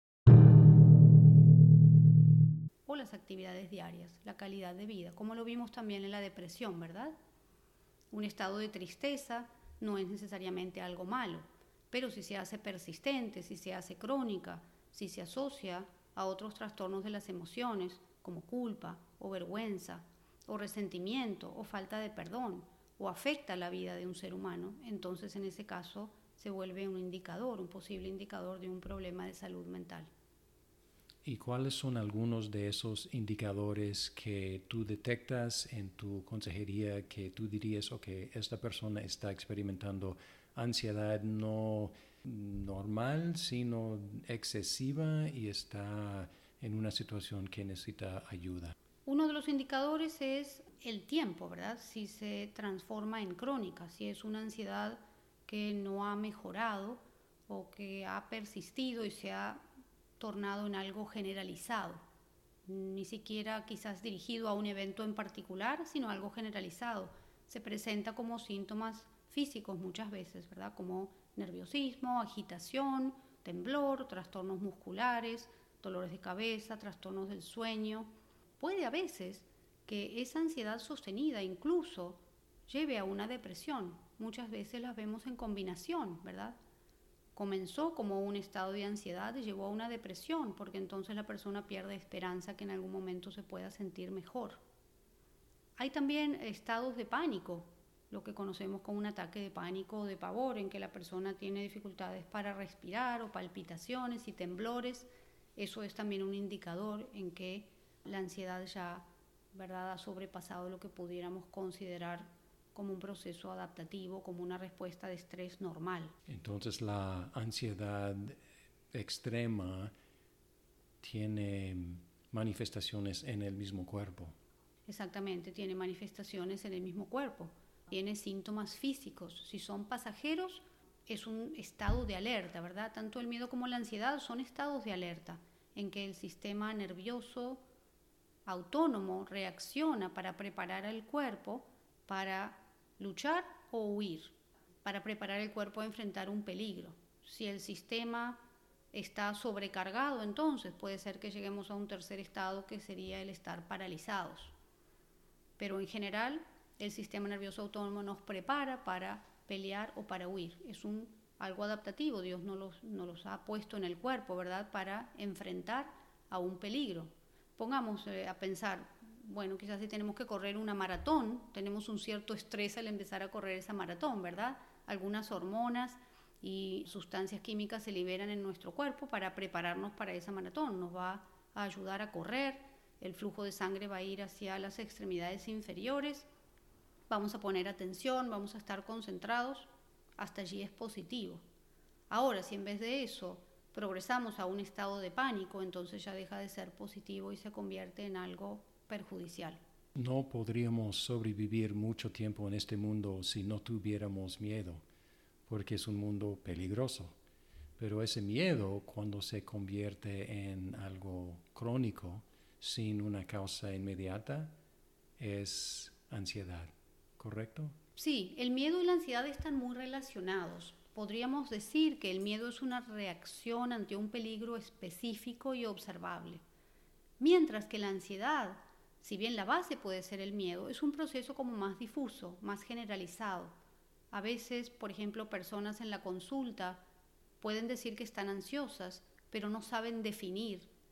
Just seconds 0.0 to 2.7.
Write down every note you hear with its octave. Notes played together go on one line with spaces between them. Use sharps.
A#2 D3 D#3 G3